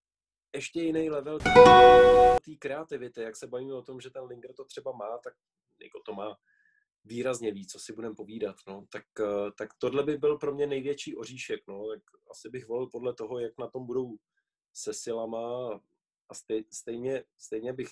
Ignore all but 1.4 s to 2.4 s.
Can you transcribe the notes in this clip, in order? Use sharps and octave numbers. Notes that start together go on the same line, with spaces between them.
F#5
B4
F#4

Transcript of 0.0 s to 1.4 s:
ještě jiný level